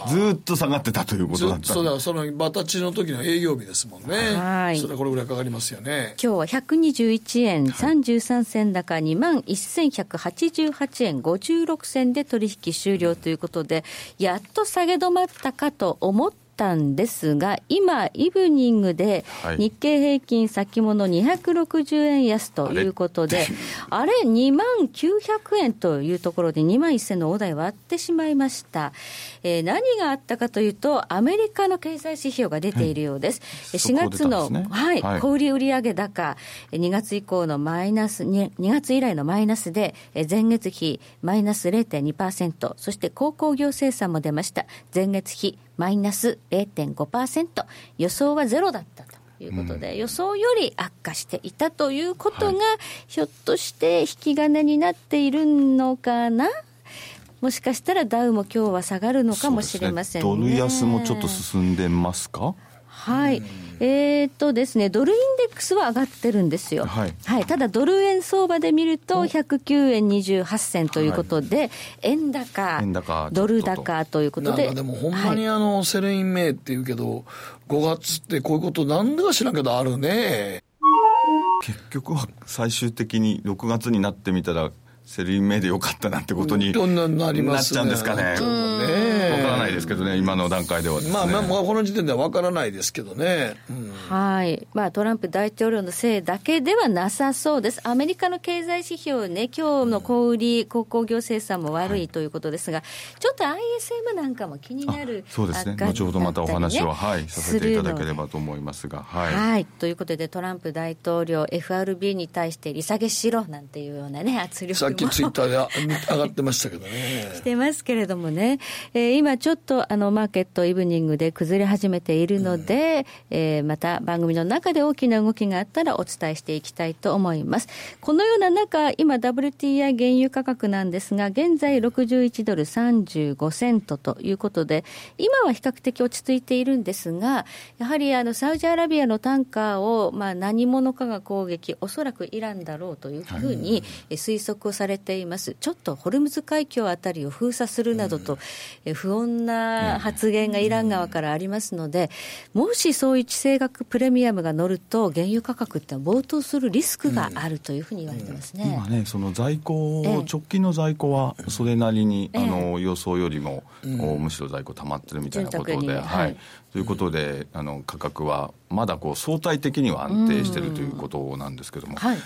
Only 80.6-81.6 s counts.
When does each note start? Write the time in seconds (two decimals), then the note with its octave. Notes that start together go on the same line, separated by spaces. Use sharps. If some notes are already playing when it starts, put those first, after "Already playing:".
80.81 D#4 C#6
80.91 A#5
80.95 A4
81.01 A5
81.10 C5 A#5
81.25 D#4
81.41 F#4